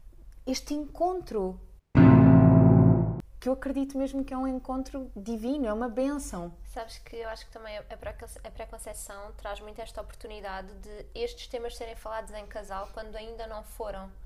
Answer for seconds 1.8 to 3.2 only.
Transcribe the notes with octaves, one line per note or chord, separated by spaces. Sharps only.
A1 C3 E3 F3